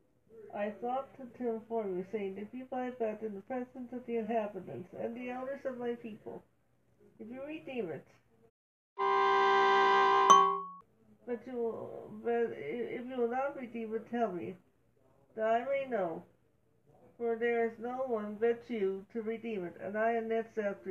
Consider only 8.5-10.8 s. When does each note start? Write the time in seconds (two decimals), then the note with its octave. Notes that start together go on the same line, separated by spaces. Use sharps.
9.00 G4 B5 C6
10.30 C#6